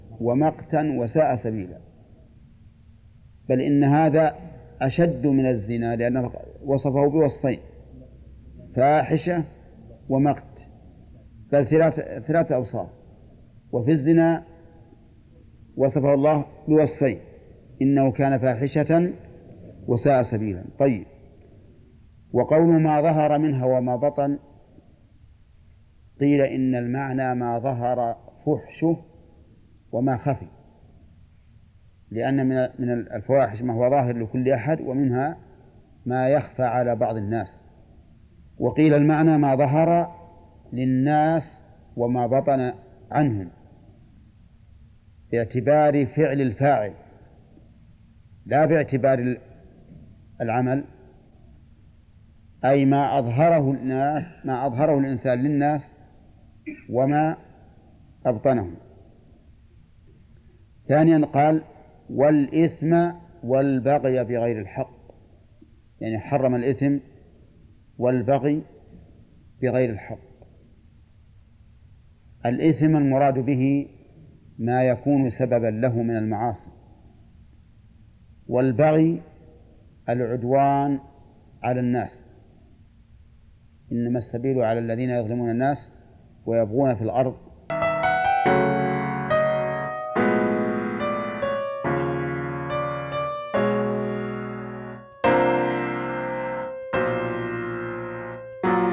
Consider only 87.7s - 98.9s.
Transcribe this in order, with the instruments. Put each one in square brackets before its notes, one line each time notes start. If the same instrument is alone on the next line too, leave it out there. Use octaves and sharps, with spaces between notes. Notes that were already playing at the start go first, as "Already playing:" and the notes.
Already playing: [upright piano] C2 C3 D#3 [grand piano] E5
[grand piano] E5
F#5
G5
[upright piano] D2 C#3 F#3 A3 C#4 [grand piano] F#5
[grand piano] D#5
[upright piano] B1 A2 F3 G#3 B3
[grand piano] D5
C#5
[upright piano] D#2 C#3 F3
[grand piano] D5
D5
[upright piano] B1 B2 G#3 [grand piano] C#5
[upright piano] C2 C3 F3 A#3 D4 [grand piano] C5
[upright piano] B1 A#2 F3 [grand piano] C5
[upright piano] A#1 A#2 F#3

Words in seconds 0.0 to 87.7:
ومقتا وساء سبيلا. بل إن هذا أشد من الزنا لأنه وصفه بوصفين فاحشة ومقت. بل ثلاث ثلاثة أوصاف. وفي الزنا وصفه الله بوصفين إنه كان فاحشة وساء سبيلا. طيب. وقول ما ظهر منها وما بطن قيل إن المعنى ما ظهر فحشه وما خفي. لأن من من الفواحش ما هو ظاهر لكل أحد ومنها ما يخفى على بعض الناس. وقيل المعنى ما ظهر للناس وما بطن عنهم باعتبار فعل الفاعل. لا باعتبار العمل أي ما أظهره الناس ما أظهره الإنسان للناس وما أبطنه. ثانيا قال والإثم والبغي بغير الحق. يعني حرم الإثم والبغي بغير الحق. الإثم المراد به ما يكون سببا له من المعاصي. والبغي العدوان على الناس. إنما السبيل على الذين يظلمون الناس ويبغون في الأرض